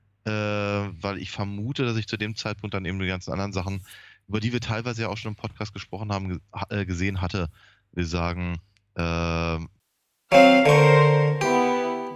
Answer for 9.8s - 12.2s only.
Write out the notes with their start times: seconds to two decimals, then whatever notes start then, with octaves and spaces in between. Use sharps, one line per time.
10.32 F#3 C4 F5
10.66 D3 A#4 C5 C#6
11.41 B3 E4 G4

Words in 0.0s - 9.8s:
äh, weil ich vermute, dass ich zu dem Zeitpunkt dann eben die ganzen anderen Sachen, über die wir teilweise ja auch schon im Podcast gesprochen haben, äh, gesehen hatte. Wir sagen, äh,